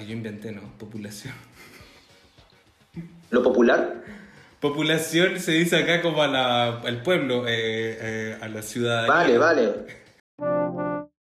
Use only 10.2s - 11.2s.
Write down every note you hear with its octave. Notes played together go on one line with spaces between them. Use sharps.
D2 C3 F3 C4 D4
D4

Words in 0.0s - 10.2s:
que yo inventé, ¿no? Populación. ¿Lo popular? Populación se dice acá como a la, al pueblo, eh, a la ciudad. Vale, vale